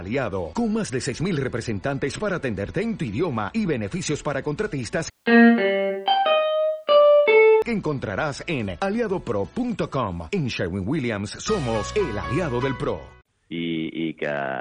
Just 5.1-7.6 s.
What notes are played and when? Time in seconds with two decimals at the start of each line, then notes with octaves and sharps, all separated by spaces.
5.27 A#3
5.58 G3
6.08 G5
6.26 D#5
6.89 D5
7.28 A4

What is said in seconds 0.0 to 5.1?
aliado, con más de 6.000 representantes para atenderte en tu idioma y beneficios para contratistas